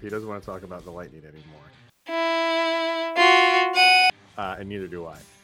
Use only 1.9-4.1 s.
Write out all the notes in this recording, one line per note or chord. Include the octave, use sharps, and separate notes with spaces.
E4
F4 F#4
F#5 D#7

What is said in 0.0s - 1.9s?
He doesn't want to talk about the Lightning anymore,